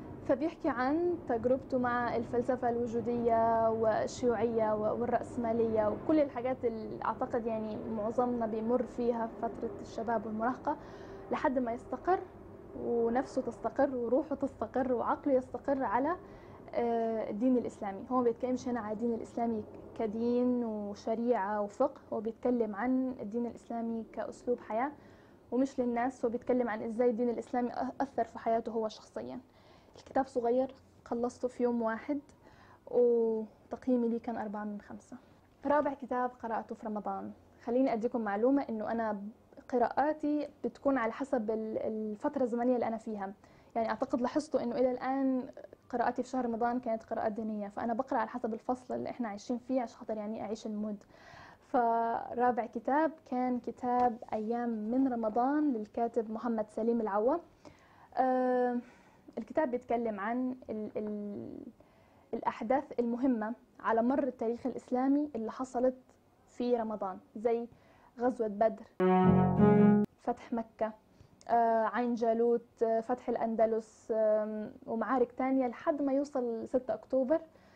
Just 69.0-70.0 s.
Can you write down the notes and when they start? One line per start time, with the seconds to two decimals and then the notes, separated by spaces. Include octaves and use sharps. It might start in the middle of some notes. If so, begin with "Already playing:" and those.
Already playing: F#3
69.24 F#1 F#2 C#3
69.57 F#1 F#2 C#3 G#3